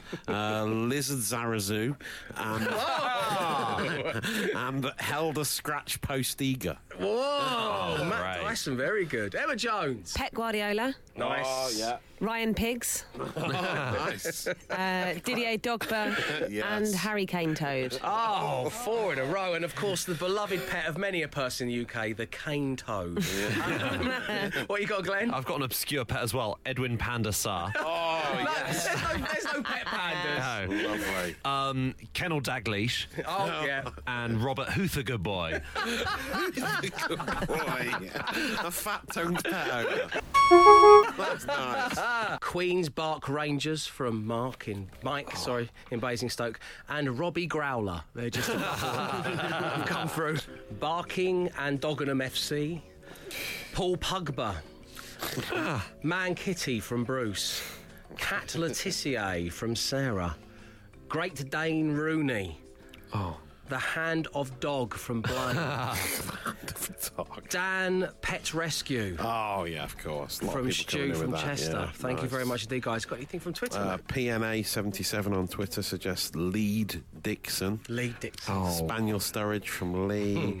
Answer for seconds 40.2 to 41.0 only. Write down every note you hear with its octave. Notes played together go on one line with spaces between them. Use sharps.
C#6
F4
G#4
G#4